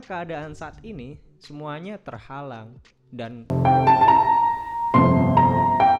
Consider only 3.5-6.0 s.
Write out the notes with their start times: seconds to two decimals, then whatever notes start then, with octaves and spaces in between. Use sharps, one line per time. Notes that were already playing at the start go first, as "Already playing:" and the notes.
Already playing: F1 F2 C3 D#3
3.65 G5
3.87 A5
4.01 A5
4.08 A#5
4.94 G1 F2 C3 C6
5.37 A#5
5.80 G5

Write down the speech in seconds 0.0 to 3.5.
keadaan saat ini semuanya terhalang dan